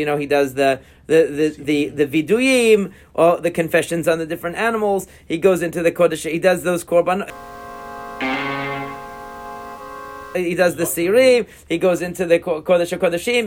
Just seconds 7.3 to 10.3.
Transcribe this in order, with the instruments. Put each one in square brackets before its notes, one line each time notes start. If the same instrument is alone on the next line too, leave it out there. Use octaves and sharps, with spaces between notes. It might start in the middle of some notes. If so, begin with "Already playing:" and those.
Already playing: [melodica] A#3 C#4 G#4 C5
[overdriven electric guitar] C3
C#3
[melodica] C#4 G#4 C5